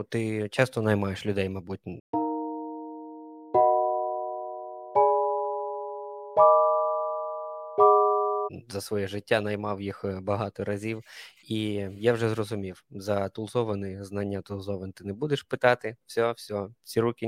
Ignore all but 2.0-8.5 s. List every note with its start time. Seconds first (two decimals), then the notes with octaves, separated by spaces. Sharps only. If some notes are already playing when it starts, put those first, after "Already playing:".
2.13 D#4 A#4 F5 A#5
3.54 F#4 A#4 D#5 F#5 B5
4.95 G#4 D5 G#5 B5
6.37 A#4 D#5 G#5 B5 D6
7.78 G#4 D#5 F#5 B5 D6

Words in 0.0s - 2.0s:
ти часто наймаєш людей, мабуть,